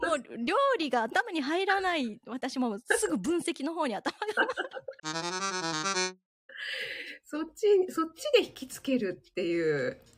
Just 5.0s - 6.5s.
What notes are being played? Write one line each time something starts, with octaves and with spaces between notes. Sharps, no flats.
D#3
E3
F3
F#3
G3
F#3
E3
D#3
G3
F#3